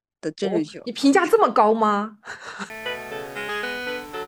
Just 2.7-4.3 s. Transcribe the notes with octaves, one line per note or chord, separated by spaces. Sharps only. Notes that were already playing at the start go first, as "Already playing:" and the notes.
Already playing: A3
B2 B4
C#3 A4
G#3
G#4
B3
D3 B4
F#3 A4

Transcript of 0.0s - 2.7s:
的真人秀。你评价这么高吗？